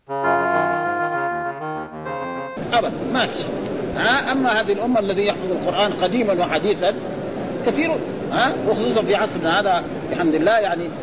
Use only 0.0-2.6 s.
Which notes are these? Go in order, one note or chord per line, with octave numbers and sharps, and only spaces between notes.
C#3
F#2 F4
F#2
D#3
D#3
G#2
D#3
C#3
D#2
C#3
D#3
D#2
D#2
C#3 C5
F2
C#3